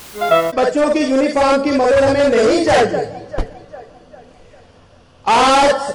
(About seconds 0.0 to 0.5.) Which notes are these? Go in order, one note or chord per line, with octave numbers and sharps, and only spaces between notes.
G#3
F5
E3 E5